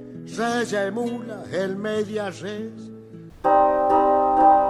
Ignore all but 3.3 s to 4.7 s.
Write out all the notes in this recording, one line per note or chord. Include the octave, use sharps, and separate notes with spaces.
G3 C4 D#4
G3 C4 D#4
G3 C4 D#4